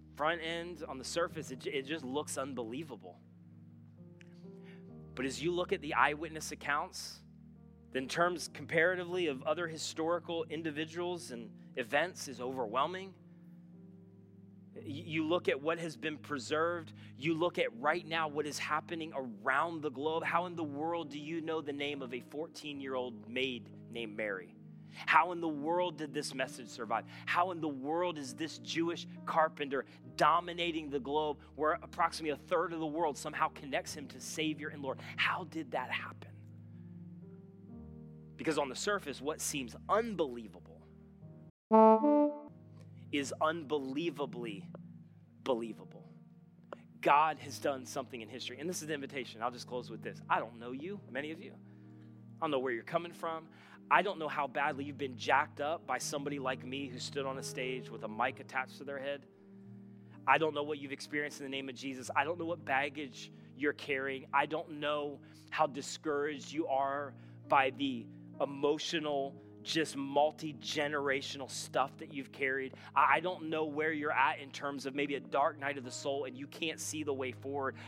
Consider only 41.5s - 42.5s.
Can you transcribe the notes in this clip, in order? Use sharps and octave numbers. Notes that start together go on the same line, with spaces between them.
A3
D4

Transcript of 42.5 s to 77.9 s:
is unbelievably believable. God has done something in history. And this is the invitation. I'll just close with this. I don't know you, many of you. I don't know where you're coming from. I don't know how badly you've been jacked up by somebody like me who stood on a stage with a mic attached to their head. I don't know what you've experienced in the name of Jesus. I don't know what baggage you're carrying. I don't know how discouraged you are by the emotional just multi generational stuff that you've carried. I don't know where you're at in terms of maybe a dark night of the soul and you can't see the way forward.